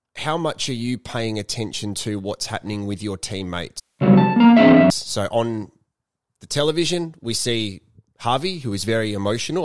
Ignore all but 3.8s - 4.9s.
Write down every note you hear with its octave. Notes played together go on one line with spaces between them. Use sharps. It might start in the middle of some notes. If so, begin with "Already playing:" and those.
C#3 F#3 G3
A5
A#3 A#5
E2 C4 D4 G#4 E5
F#2 E5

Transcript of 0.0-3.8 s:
how much are you paying attention to what's happening with your teammates?